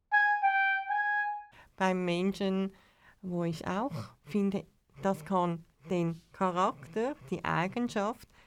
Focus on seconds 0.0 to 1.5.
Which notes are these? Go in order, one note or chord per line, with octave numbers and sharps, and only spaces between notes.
G#5
G5
G#5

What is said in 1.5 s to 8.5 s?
beim Menschen, wo ich auch finde, das kann den Charakter, die Eigenschaft